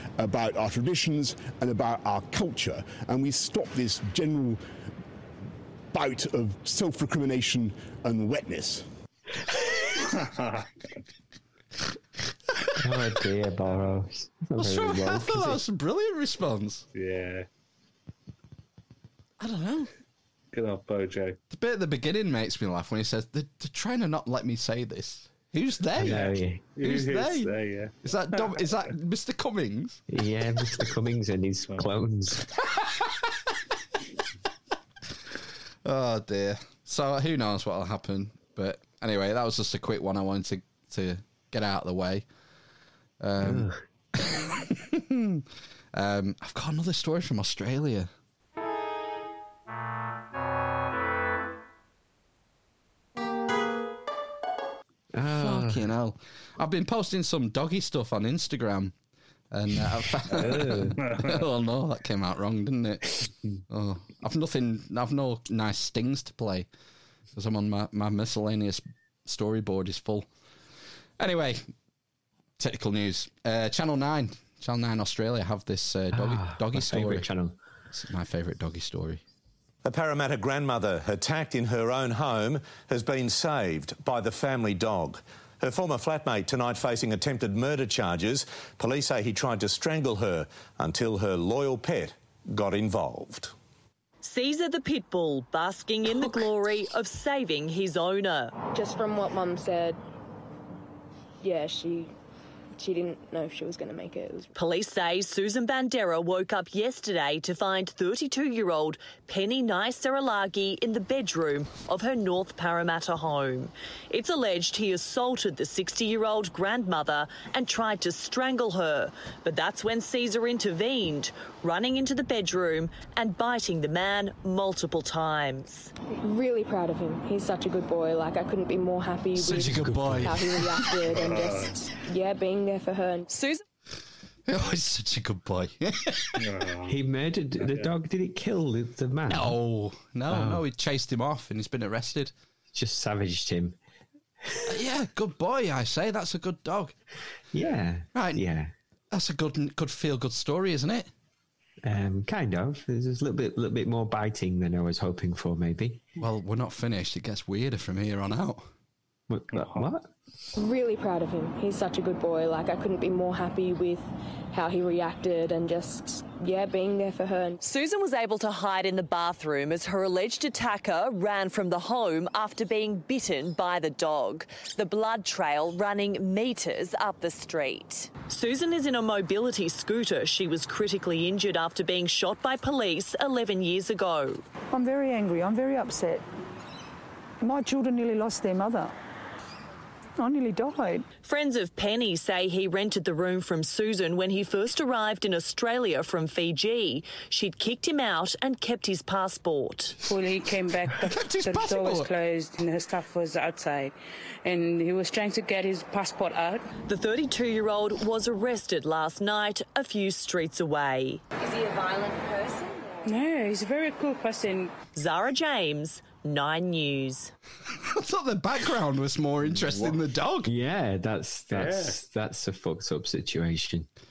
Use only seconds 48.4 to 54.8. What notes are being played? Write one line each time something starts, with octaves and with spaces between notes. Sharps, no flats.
D#4 E4 G#4 A4
A#2 A3
F2 B2 C#5 G#5
F2 A3 E4 A4 B4
A#3 G4
G#4 B4
D5
F#5
C#5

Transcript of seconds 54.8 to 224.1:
Ah. Fucking hell! I've been posting some doggy stuff on Instagram, and uh, oh no, that came out wrong, didn't it? Oh, I've nothing. I've no nice stings to play because I'm on my my miscellaneous storyboard is full. Anyway, technical news. Uh, Channel Nine, Channel Nine Australia have this uh, doggy, Ah, doggy story. channel. It's my favourite doggy story. A Parramatta grandmother attacked in her own home has been saved by the family dog. Her former flatmate tonight facing attempted murder charges. Police say he tried to strangle her until her loyal pet got involved. Caesar the pit bull basking in the oh glory of saving his owner. Just from what Mum said, yeah, she she didn't know if she was going to make it. It was Police say Susan Bandera woke up yesterday to find 32 year old Penny Naiseralagi in the bedroom of her North Parramatta home. It's alleged he assaulted the 60 year old grandmother and tried to strangle her, but that's when Caesar intervened, running into the bedroom and biting the man multiple times. really proud of him. He's such a good boy. Like I couldn't be more happy Such with a good boy. how he reacted and just yeah, being there for her. And Susan. Oh, he's such a good boy. He murdered the dog. Did it kill the, the man? No, no, Oh. no. He chased him off and he's been arrested. Just savaged him. Yeah, good boy. I say that's a good dog. Yeah. Right. Yeah. That's a good, good feel good story, isn't it? Um, kind of. There's a little bit, little bit more biting than I was hoping for, maybe. Well, we're not finished. It gets weirder from here on out. What? Oh. what? Really proud of him. He's such a good boy. Like I couldn't be more happy with how he reacted and just yeah, being there for her. Susan was able to hide in the bathroom as her alleged attacker ran from the home after being bitten by the dog. The blood trail running metres up the street. Susan is in a mobility scooter. She was critically injured after being shot by police 11 years ago. I'm very angry. I'm very upset. My children nearly lost their mother. I nearly died. Friends of Penny say he rented the room from Susan when he first arrived in Australia from Fiji. She'd kicked him out and kept his passport. When he came back, the, the door was closed and her stuff was outside. And he was trying to get his passport out. The 32 year old was arrested last night a few streets away. Is he a violent person? No, he's a very cool person. Zara James, Nine News. I thought the background was more interesting than the dog. Yeah, that's that's that's a fucked up situation.